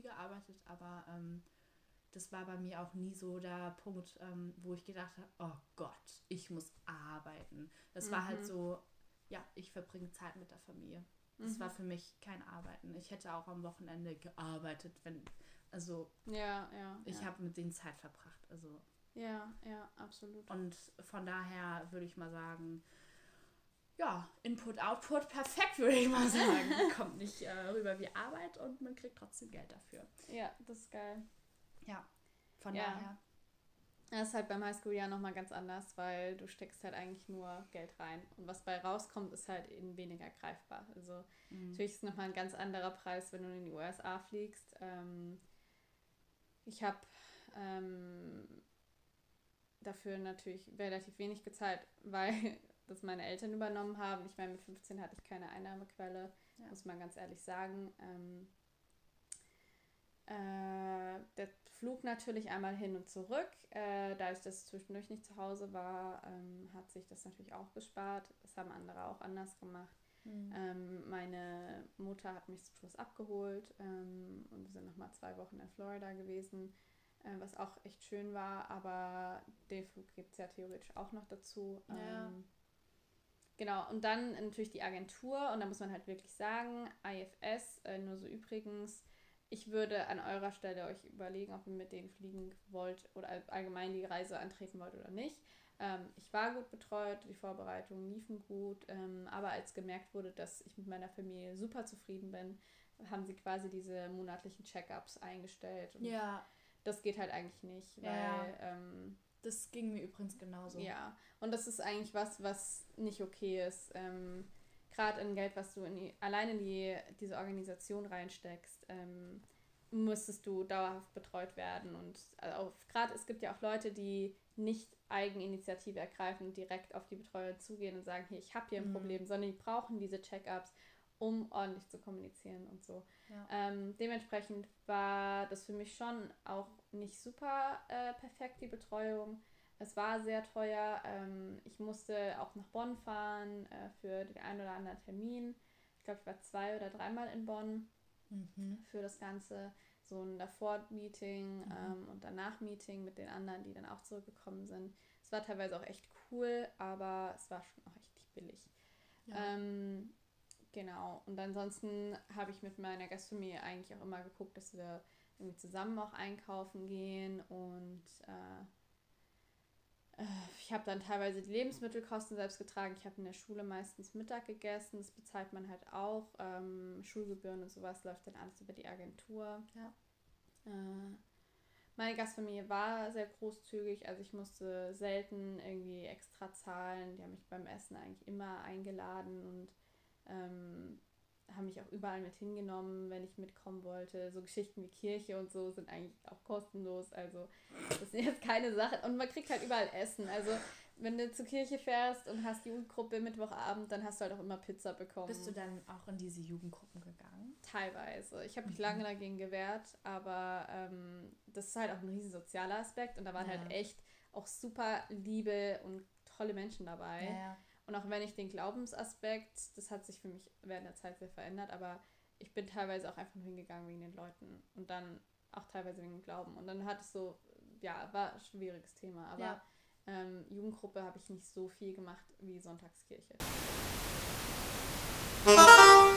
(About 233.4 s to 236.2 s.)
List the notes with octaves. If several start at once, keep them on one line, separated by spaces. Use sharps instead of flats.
G#3
E4
A#4
G4